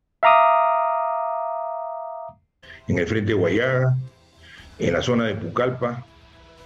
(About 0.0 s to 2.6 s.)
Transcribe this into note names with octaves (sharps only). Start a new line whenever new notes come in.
E5 F5 A#5 D6 D#6